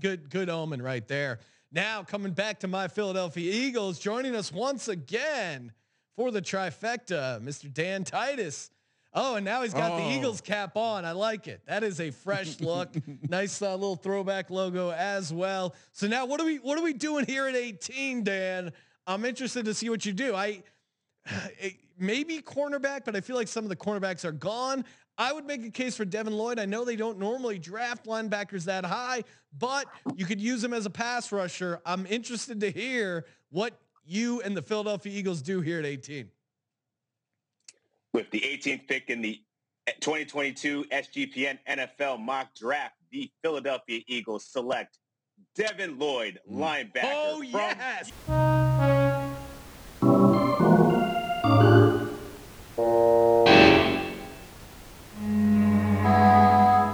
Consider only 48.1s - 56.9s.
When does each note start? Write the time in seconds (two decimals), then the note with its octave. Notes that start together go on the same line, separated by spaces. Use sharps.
48.28 C2 D#4
48.78 C#4
50.02 B2 G3 C#4 E4
50.33 D5 C6
50.60 E3 F3 G#3 A#3 F#4
50.90 F5
51.44 A2 C#4 D#4 F5 D6
51.60 A2 D4 F4 G4 G#4 F#6
52.78 A#2
53.46 F#1 E4 G4
55.15 G2 G#3
56.04 B3 E4 G#4